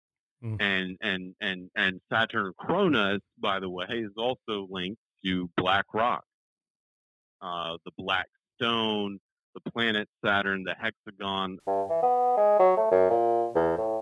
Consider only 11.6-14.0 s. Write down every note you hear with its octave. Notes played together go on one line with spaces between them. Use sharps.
G2
E3
B3
G#3
F#3
A3
F#2
A#2
E2
A2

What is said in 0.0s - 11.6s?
And and and and Saturn Cronus, by the way, is also linked to BlackRock, uh, the black stone, the planet Saturn, the hexagon